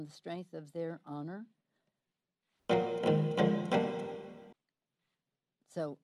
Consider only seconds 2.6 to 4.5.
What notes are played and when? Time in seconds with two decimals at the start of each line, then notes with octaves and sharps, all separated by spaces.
2.70 A#2 F#3 A#3
3.04 A#1 G#2 D#3
3.38 F#2 D3 F3 G#3
3.72 B2 G3 A#3 D4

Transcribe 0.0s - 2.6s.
the strength of their honor?